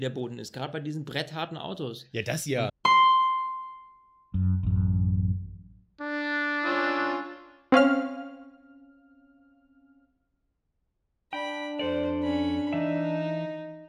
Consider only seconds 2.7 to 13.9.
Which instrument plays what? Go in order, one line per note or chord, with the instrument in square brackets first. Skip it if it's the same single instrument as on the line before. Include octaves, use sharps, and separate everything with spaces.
[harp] C6
[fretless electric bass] F#2
A1 F#2
[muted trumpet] D4
[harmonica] C#4 F4 E6
[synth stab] C4 C#4 F5 F6
[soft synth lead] D4 [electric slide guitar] G5 [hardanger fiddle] B5
[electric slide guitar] F2 A4 D5 [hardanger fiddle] C5
[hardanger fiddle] C#4 B5
[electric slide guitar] E3 E5 [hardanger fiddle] D#4